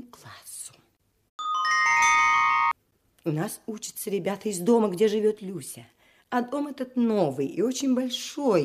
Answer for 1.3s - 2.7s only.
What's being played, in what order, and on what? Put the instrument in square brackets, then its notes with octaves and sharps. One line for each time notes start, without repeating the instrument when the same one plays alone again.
[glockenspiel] D#6
C6
A#6
D#6 C7
A#5 C#7
D#7
D#6 C#7
C6
C#6
A#5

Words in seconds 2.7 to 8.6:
У нас учатся ребята из дома, где живет Люся. А дом этот новый и очень большой.